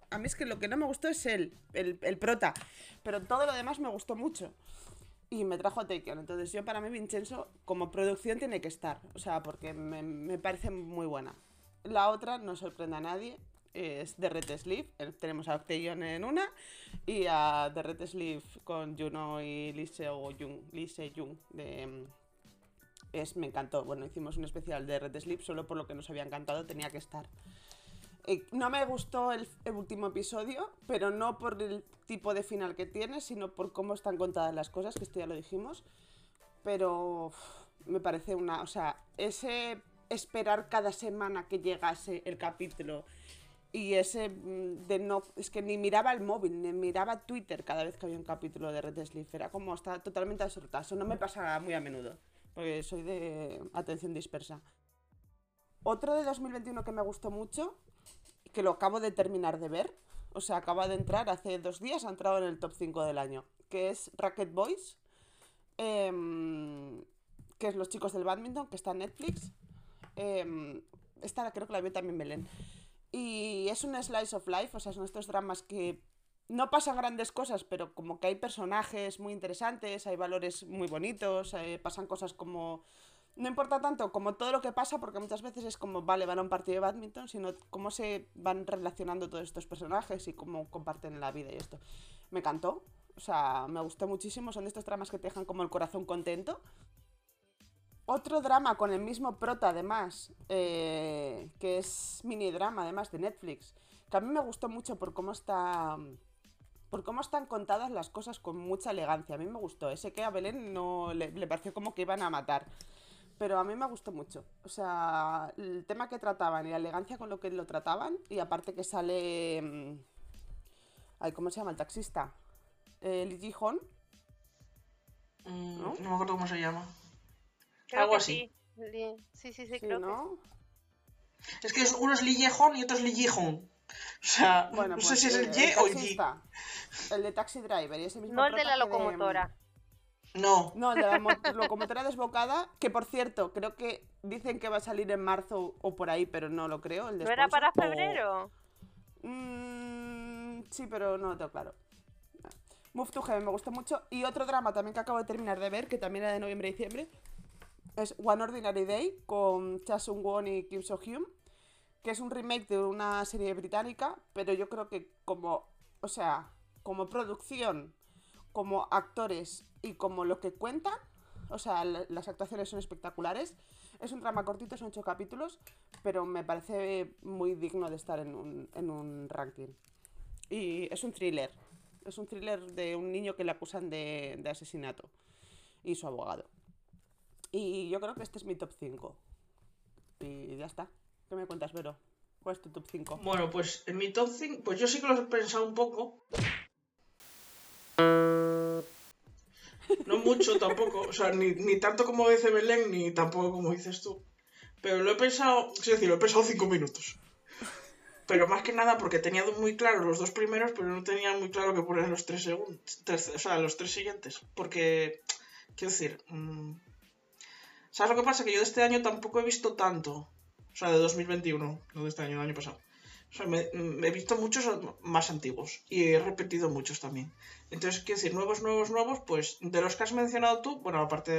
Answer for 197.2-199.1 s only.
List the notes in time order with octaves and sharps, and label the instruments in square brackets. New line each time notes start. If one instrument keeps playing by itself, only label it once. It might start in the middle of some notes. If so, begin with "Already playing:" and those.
[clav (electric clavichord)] E3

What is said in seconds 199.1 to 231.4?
No mucho tampoco, o sea, ni, ni tanto como dice Belén, ni tampoco como dices tú. Pero lo he pensado, es decir, lo he pensado cinco minutos. Pero más que nada porque tenía muy claro los dos primeros, pero no tenía muy claro que poner los tres segundos, o sea, los tres siguientes. Porque, quiero decir, mm, ¿sabes lo que pasa? Que yo de este año tampoco he visto tanto. O sea, de 2021, no de este año, del año pasado. O sea, me, me he visto muchos más antiguos y he repetido muchos también. Entonces, quiero decir, nuevos, nuevos, nuevos, pues de los que has mencionado tú, bueno, aparte